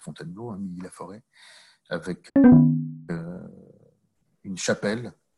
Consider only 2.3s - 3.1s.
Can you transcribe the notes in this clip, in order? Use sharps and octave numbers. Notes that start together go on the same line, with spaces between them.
C#4
B3
D#3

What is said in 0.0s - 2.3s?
Fontainebleau, hein, la forêt, avec